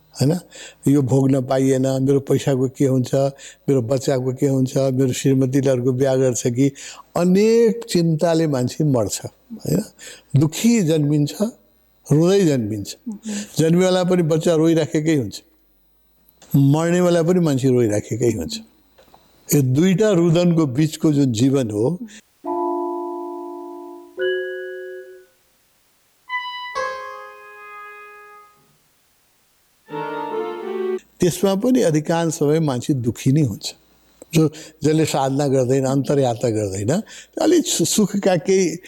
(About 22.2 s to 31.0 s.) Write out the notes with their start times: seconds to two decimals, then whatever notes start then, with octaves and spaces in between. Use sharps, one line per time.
22.44 D4 F4 E5 F5 A5 B5
24.17 F#4 C5 F#6 G#6 F#7
26.29 B5
26.76 G#4 C5 C#5
29.88 D#3 D4 A4 A#4 A5
30.29 A#3 F4 A4
30.63 A3 F#4 G4